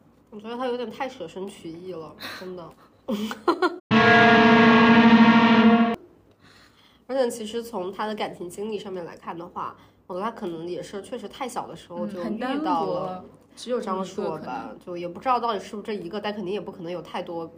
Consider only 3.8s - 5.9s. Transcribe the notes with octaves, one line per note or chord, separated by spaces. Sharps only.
A3 A#3